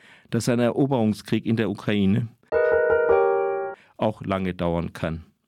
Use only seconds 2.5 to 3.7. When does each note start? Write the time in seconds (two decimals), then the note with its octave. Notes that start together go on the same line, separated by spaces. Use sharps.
2.52 G#4 A#4 B4 D#5
2.72 A#4
2.90 A#4
3.09 G4 A#4 C#5 G5